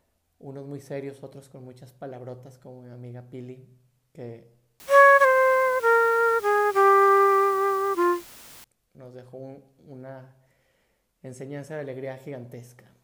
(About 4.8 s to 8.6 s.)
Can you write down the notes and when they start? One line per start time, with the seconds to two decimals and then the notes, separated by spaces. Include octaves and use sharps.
4.89 C#5
5.19 C#5
5.24 C5
5.82 A#4
6.42 G#4
6.74 G4
7.96 F4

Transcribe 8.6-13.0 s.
nos dejó una enseñanza de alegría gigantesca.